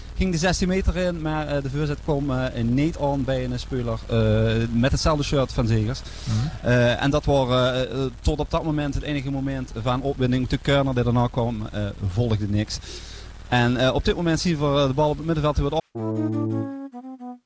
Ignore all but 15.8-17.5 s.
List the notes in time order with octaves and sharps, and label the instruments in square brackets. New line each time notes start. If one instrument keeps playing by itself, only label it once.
[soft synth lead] A#2
[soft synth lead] A2 [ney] E4
[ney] D#4
D4
C#4
B3
C4
B3